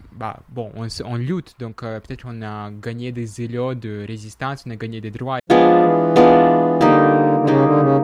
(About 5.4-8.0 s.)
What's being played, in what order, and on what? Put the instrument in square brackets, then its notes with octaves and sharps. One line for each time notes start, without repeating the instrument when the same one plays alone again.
[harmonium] F3 [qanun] G#3 B3 D4 F4
[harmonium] E3
[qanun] G#3 B3 D4 F4
[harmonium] D3 [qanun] G3 A#3 D#4
[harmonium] D3
[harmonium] C#3 [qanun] G3 A#3 D#4
[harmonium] D3
C#3